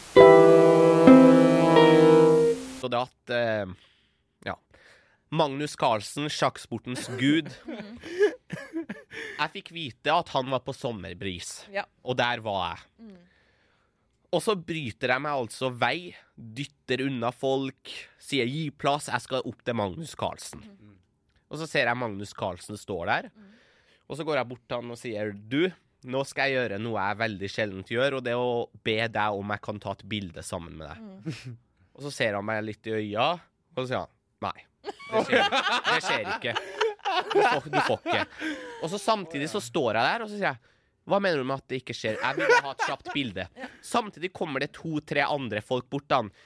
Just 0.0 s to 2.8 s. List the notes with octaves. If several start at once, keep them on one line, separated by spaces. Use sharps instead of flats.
D#3 E3 G4 B4 E5
C4
A#4